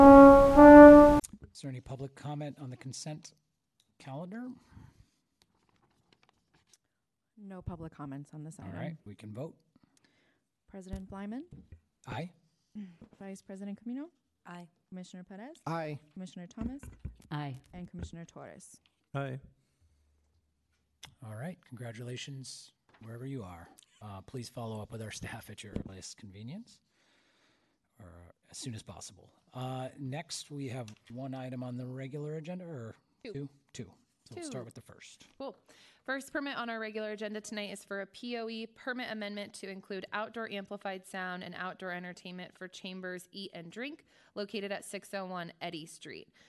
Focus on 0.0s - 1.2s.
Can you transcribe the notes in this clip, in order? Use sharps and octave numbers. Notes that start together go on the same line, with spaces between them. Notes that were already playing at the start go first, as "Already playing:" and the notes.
Already playing: C#4
D4